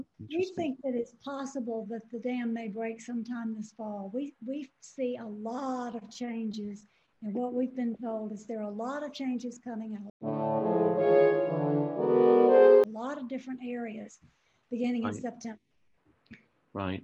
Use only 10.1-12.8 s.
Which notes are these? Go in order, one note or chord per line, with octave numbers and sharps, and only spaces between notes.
A2 D3 A3
A2 F3 G#3 G#4 A4
D#3 E3 F4 G#4 C#5
D3 E3
G#3 B3 F#4 A4 A#4 D5
G#4 A4 C5